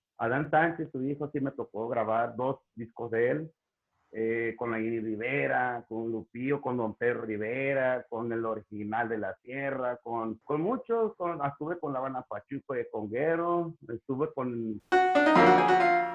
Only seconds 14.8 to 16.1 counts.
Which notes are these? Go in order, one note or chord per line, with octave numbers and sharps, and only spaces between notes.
F#4
D4
D#4
F2 D3 F#3 A#3 F4
F#4
G#4
F#4
F4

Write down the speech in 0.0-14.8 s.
Adán Sánchez, su hijo, sí me tocó grabar dos discos de él eh, con la Ini Rivera, con Lupillo, con Don Pedro Rivera, con el original de la Sierra, con, con muchos, con, estuve con la Habana Pachuco de Conguero, estuve con,